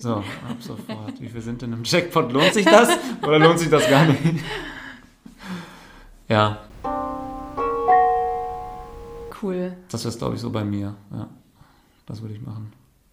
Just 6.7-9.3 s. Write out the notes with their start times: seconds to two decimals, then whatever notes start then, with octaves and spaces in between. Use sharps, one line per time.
6.84 C4 D4
7.57 C#4 A#4 E6
7.88 C5 F#5 G#5 C6 A#6